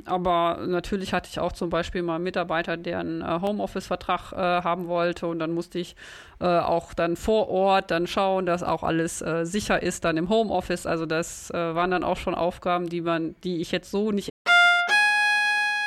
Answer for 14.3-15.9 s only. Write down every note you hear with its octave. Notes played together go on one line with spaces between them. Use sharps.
F5
G#5